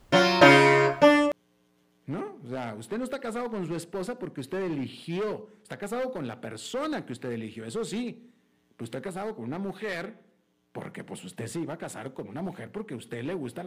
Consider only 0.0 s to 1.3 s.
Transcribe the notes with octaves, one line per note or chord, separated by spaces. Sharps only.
F#3 F4
C#3 D#4 F4
D4